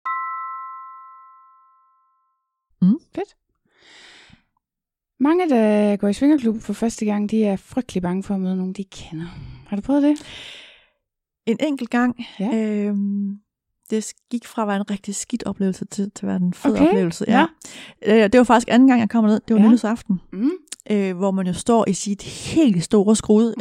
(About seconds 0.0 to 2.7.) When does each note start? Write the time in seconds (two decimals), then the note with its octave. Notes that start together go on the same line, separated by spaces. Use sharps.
0.05 C6 E6 B6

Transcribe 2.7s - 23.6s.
Fedt. Mange, der går i svingerklub for første gang, de er frygtelig bange for at møde nogen, de kender. Har du prøvet det? En enkelt gang, Ja. øhm, det gik fra at være en rigtig skidt oplevelse til, til at være en fed Okay, oplevelse. ja. Øh, det var faktisk anden gang, jeg kom ned. Det var Ja. ja. nytårsaften. Mm. øh, hvor man jo står i sit helt store skrud, mm-hmm.